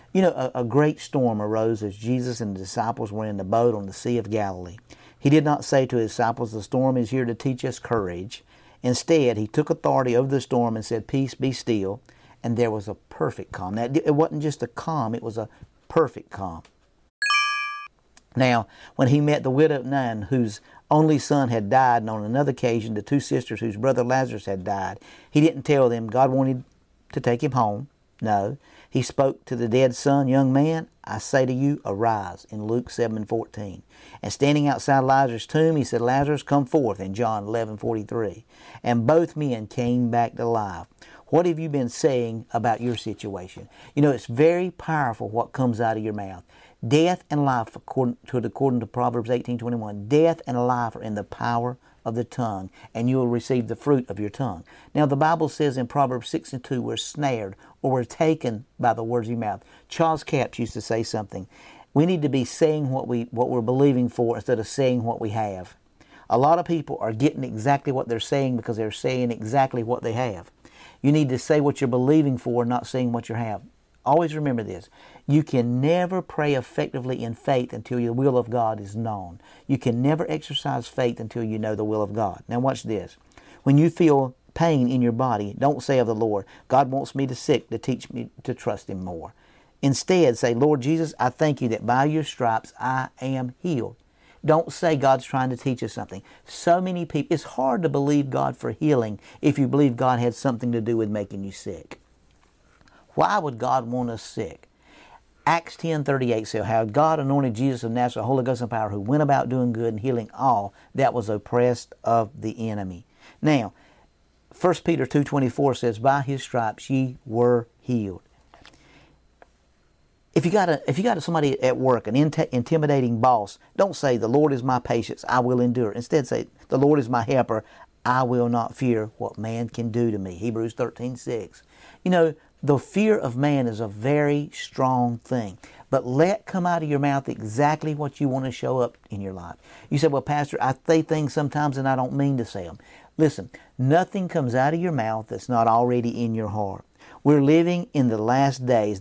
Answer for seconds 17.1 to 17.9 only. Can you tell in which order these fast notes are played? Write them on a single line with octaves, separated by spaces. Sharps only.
G#6 D#7 D6 D7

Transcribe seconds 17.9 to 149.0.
Now, when he met the widow of Nain, whose only son had died, and on another occasion the two sisters whose brother Lazarus had died, he didn't tell them God wanted to take him home. No. He spoke to the dead son, Young man, I say to you, arise, in Luke 7 and 14. And standing outside Lazarus' tomb, he said, Lazarus, come forth, in John 11 43. And both men came back to life. What have you been saying about your situation? You know, it's very powerful what comes out of your mouth. Death and life, according to, according to Proverbs 18 21, death and life are in the power of the tongue, and you will receive the fruit of your tongue. Now, the Bible says in Proverbs 6 and 2, we're snared or we're taken by the words of your mouth. Charles Capps used to say something. We need to be saying what, we, what we're believing for instead of saying what we have. A lot of people are getting exactly what they're saying because they're saying exactly what they have. You need to say what you're believing for, not saying what you have. Always remember this. You can never pray effectively in faith until the will of God is known. You can never exercise faith until you know the will of God. Now watch this. When you feel pain in your body, don't say of the Lord, God wants me to sick to teach me to trust Him more. Instead, say, Lord Jesus, I thank you that by your stripes I am healed. Don't say God's trying to teach us something. So many people, it's hard to believe God for healing if you believe God had something to do with making you sick. Why would God want us sick? Acts 10.38 says how God anointed Jesus of Nazareth, Holy Ghost and power, who went about doing good and healing all that was oppressed of the enemy. Now, 1 Peter 2.24 says, By his stripes ye were healed. If you got a, if you got somebody at work, an intimidating boss, don't say, The Lord is my patience, I will endure. Instead say, The Lord is my helper, I will not fear what man can do to me. Hebrews 13.6. You know, the fear of man is a very strong thing. But let come out of your mouth exactly what you want to show up in your life. You say, well, Pastor, I say things sometimes and I don't mean to say them. Listen, nothing comes out of your mouth that's not already in your heart. We're living in the last days.